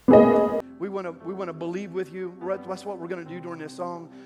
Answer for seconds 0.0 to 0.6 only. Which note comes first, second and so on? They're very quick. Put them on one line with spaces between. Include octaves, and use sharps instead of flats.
B3 G#4 D#5 A#3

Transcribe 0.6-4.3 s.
We want to we want to believe with you. That's what we're going to do during this song.